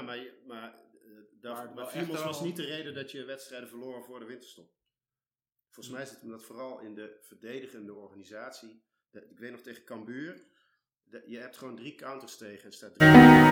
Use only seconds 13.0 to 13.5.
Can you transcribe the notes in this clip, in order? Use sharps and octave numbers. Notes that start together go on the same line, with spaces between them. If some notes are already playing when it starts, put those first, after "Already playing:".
Already playing: D#3 F#3 D#4
B3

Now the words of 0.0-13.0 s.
maar, maar, uh, daar, Maar maar Simons was niet de reden dat je wedstrijden verloren voor de winterstop. Volgens mij zit hem dat vooral in de verdedigende organisatie. De, ik weet nog tegen Cambuur. De, je hebt gewoon drie counters tegen en staat 3-0.